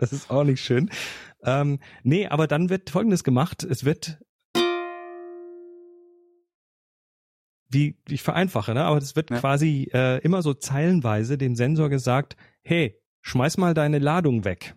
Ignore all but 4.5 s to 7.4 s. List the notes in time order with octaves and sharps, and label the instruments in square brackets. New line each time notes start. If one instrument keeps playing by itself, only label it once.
[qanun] F4 D#5 D6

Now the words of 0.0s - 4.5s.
Das ist auch nicht schön. Ähm, nee, aber dann wird Folgendes gemacht. Es wird,